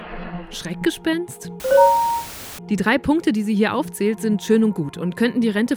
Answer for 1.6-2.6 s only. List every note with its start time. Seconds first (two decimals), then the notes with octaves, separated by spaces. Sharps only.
1.64 C5
1.71 C#5
1.77 A#5